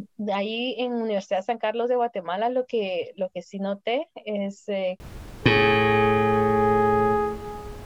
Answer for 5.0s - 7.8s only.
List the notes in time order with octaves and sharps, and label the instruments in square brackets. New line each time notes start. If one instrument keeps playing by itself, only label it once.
[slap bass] A2 [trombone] G#4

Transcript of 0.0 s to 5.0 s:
ahí en Universidad San Carlos de Guatemala lo que, lo que sí noté es eh,